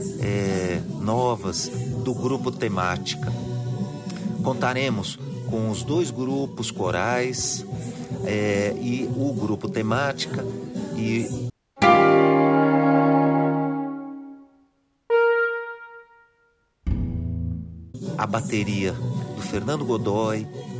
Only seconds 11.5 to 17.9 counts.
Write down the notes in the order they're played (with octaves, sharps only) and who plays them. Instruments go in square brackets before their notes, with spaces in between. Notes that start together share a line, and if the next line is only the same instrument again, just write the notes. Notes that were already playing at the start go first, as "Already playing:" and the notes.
[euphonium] D#3 [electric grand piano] G3 F4 F5 [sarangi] C#4 [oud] G4
[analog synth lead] A#4
[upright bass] E2 A2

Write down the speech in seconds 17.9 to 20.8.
a bateria do Fernando Godoy